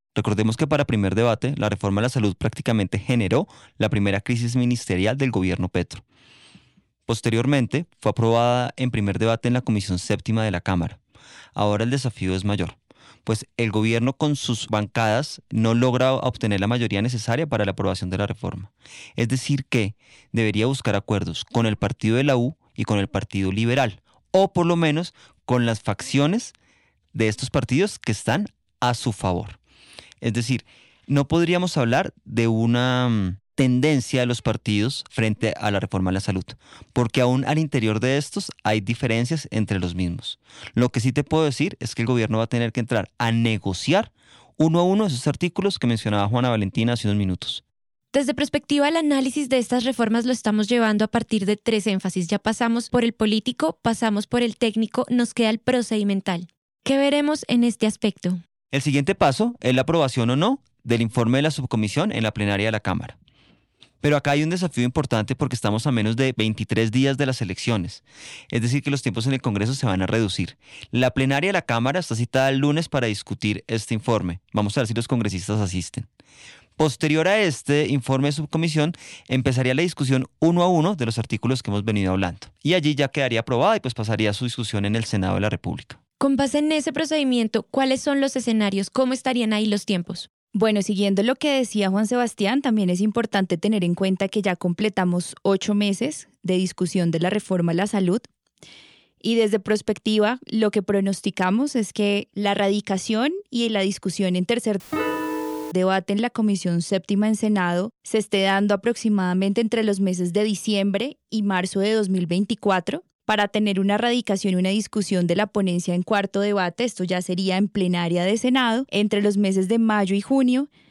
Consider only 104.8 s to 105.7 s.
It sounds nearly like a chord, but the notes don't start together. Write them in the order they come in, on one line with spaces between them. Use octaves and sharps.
D#4 A4 B4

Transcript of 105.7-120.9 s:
debate en la Comisión Séptima en Senado se esté dando aproximadamente entre los meses de diciembre y marzo de 2024 para tener una radicación y una discusión de la ponencia en cuarto debate, esto ya sería en plenaria de Senado, entre los meses de mayo y junio,